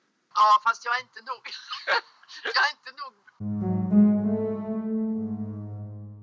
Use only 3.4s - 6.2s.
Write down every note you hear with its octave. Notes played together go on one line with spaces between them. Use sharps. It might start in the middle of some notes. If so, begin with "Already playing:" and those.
Already playing: G#2
F#3
G#3
A3
G#2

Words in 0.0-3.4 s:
Ja, fast jag är inte nog. jag är inte nog.